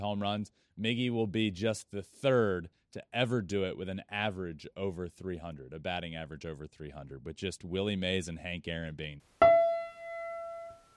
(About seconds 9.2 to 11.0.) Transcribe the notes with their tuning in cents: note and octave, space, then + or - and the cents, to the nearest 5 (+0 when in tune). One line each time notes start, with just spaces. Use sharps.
E5 +30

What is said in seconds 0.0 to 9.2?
home runs, Miggy will be just the third to ever do it with an average over 300, a batting average over 300, with just Willie Mays and Hank Aaron being